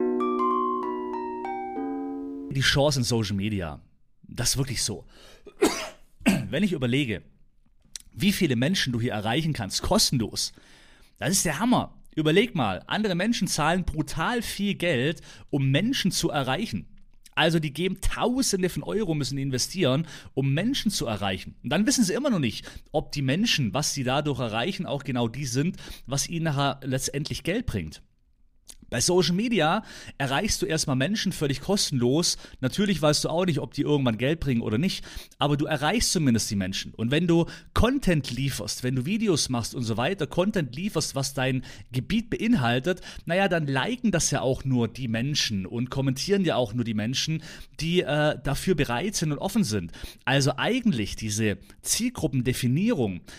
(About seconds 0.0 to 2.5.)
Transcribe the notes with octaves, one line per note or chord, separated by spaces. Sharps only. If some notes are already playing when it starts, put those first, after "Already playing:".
Already playing: B3 D#4 F#4
D6
C6
C#6
B3 D#4 F#4 B5
A#5
G5
C#4 F4 A4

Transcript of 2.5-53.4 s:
die Chance in Social Media. Das ist wirklich so. Wenn ich überlege, wie viele Menschen du hier erreichen kannst, kostenlos, das ist der Hammer. Überleg mal, andere Menschen zahlen brutal viel Geld, um Menschen zu erreichen. Also die geben Tausende von Euro, müssen investieren, um Menschen zu erreichen. Und dann wissen sie immer noch nicht, ob die Menschen, was sie dadurch erreichen, auch genau die sind, was ihnen nachher letztendlich Geld bringt. Bei Social Media erreichst du erstmal Menschen völlig kostenlos. Natürlich weißt du auch nicht, ob die irgendwann Geld bringen oder nicht, aber du erreichst zumindest die Menschen. Und wenn du Content lieferst, wenn du Videos machst und so weiter, Content lieferst, was dein Gebiet beinhaltet, naja, dann liken das ja auch nur die Menschen und kommentieren ja auch nur die Menschen, die äh, dafür bereit sind und offen sind. Also eigentlich diese Zielgruppendefinierung,